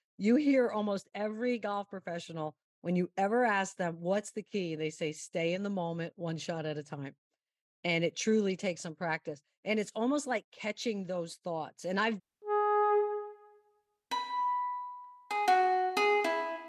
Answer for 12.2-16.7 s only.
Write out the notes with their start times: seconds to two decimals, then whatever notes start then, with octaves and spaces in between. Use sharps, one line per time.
12.44 G#4
14.11 B5
15.31 G#4
15.48 F#4
15.97 G#4
16.24 E4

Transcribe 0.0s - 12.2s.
You hear almost every golf professional when you ever ask them, What's the key? They say, Stay in the moment, one shot at a time and it truly takes some practice and it's almost like catching those thoughts and i've